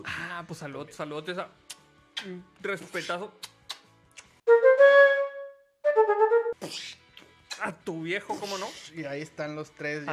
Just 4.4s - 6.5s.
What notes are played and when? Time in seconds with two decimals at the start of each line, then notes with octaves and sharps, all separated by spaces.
4.47 A#4
4.63 C5
4.78 C#5
5.84 D5
5.96 A4
6.07 G#4
6.19 A4
6.30 A#4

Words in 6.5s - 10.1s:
A tu viejo, ¿cómo no? Y ahí están los tres ya.